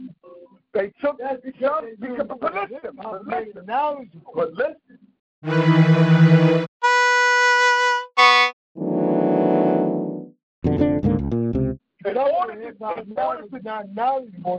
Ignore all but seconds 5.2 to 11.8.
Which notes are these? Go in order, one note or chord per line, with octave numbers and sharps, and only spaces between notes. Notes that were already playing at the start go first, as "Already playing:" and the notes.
D#3 E3 B4
B4
B3 C#6
D#3 E3 F#3 A3 B3 D4
F2 B2 D3
F1 F2 D3 D4
C#2 G#2 D3 A#3
C#2
A#2
C#2 C3